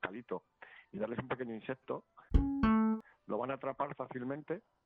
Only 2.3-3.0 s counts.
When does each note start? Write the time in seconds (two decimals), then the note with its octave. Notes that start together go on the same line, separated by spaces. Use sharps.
2.34 C#4
2.63 A3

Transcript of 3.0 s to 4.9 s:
lo van a atrapar fácilmente